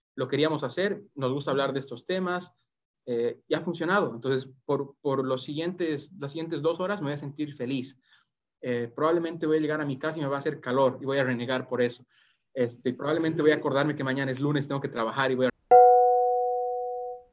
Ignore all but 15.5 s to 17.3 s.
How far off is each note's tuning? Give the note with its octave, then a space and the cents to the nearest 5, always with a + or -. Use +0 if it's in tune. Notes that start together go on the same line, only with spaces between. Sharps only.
B4 +0 F#5 -10